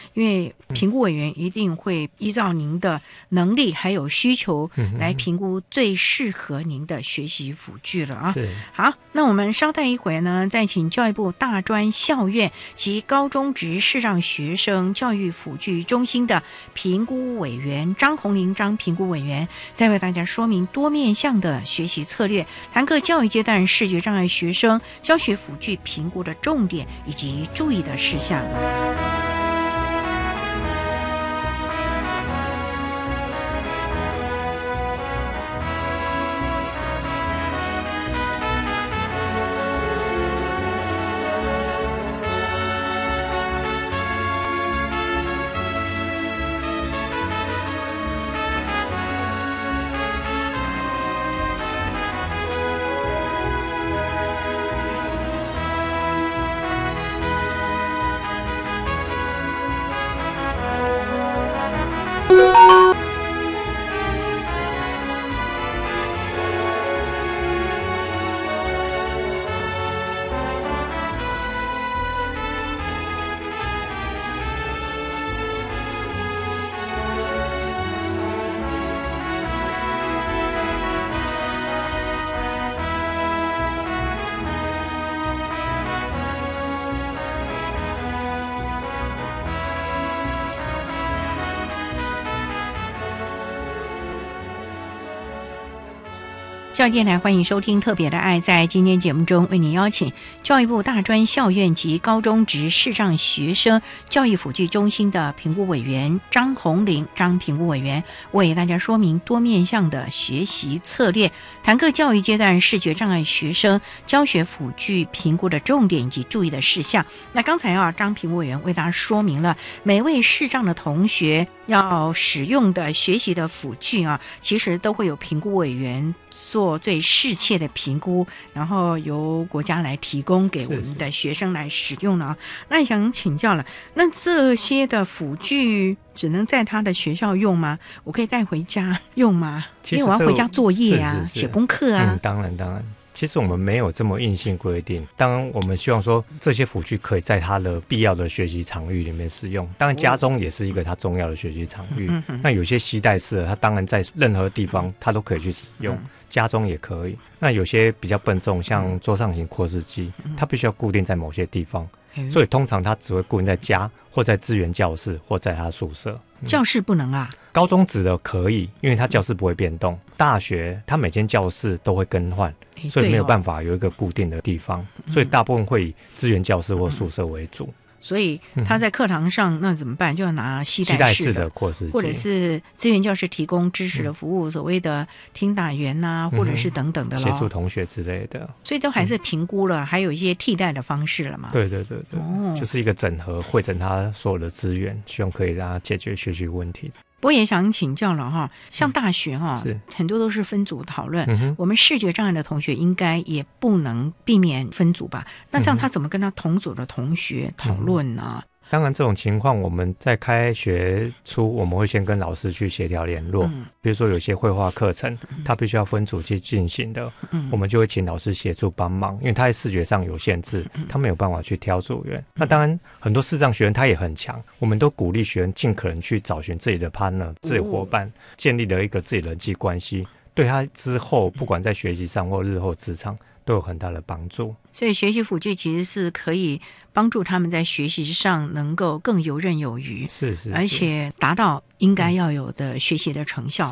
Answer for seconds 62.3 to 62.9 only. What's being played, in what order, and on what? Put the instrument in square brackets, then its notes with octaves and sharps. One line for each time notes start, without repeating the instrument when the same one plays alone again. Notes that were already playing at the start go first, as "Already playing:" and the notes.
Already playing: [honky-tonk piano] F#4
[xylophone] B4
A#5
C#6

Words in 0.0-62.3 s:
因为评估委员一定会依照您的能力还有需求来评估最适合您的学习辅具了啊。好，那我们稍待一会呢，再请教育部大专校院及高中职视障学生教育辅具中心的评。估委员张红林张评估委员再为大家说明多面向的学习策略，谈课教育阶段视觉障碍学生教学辅具评估的重点以及注意的事项。